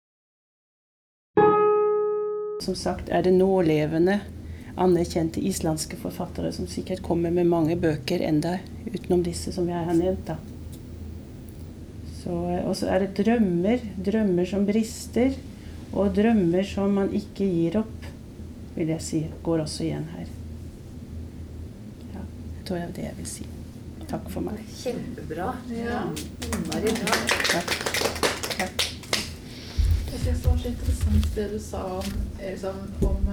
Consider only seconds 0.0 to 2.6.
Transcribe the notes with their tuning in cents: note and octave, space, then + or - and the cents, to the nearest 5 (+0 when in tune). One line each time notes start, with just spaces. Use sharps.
G#4 +20